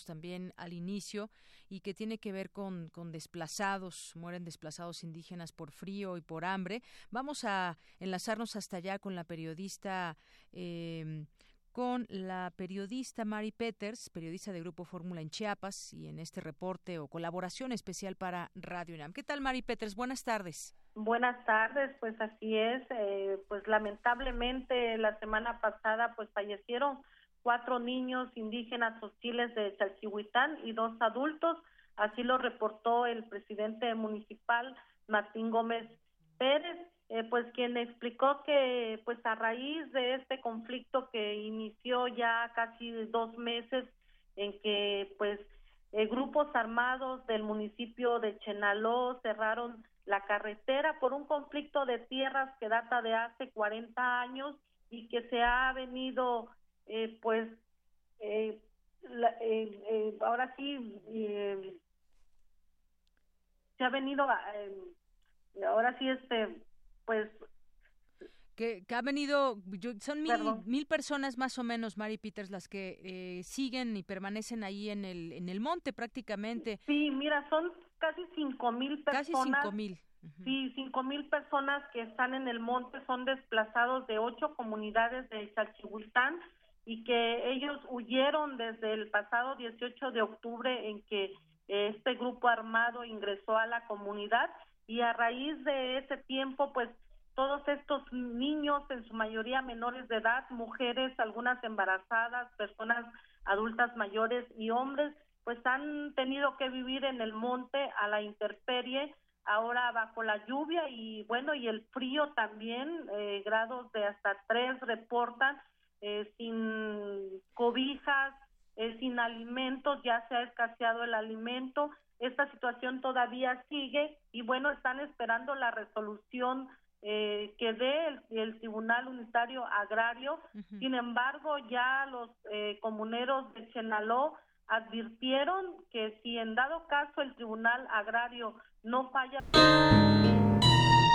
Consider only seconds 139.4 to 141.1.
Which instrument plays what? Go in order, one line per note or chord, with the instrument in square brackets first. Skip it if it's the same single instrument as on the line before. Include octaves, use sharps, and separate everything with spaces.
[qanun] D3 C5 A#5 [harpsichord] D#4
[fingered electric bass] G#2 G#3 C#4
[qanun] A#3
[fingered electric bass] D#2 B2 E3 [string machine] A#5 [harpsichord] B5